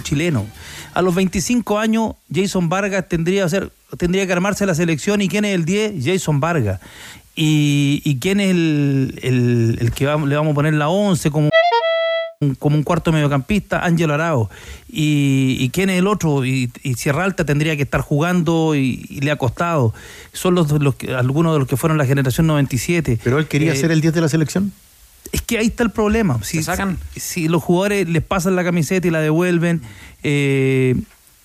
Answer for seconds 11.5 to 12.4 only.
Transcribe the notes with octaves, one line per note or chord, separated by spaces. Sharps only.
E5
F5
A#4
E5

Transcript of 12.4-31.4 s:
un, como un cuarto mediocampista? Ángel Arao. ¿Y, y quién es el otro? Y, y Sierra Alta tendría que estar jugando y, y le ha costado. Son los, los que- algunos de los que fueron la generación 97. Pero él quería Eh, ser el 10 de la selección. es que ahí está el problema. Si, sacan? Si, si los jugadores les pasan la camiseta y la devuelven, eh,